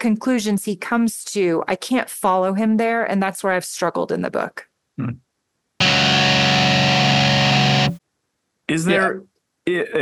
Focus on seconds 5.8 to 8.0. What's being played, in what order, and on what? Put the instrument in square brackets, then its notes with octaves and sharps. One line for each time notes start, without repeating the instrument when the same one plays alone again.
[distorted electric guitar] C#2 F#3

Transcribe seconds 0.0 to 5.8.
conclusions he comes to, I can't follow him there and that's where I've struggled in the book. Hmm.